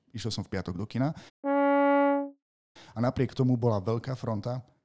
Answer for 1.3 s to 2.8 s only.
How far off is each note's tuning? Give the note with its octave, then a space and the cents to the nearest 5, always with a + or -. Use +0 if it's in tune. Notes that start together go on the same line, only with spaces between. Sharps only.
C#4 +30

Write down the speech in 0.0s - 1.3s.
išiel som v piatok do kina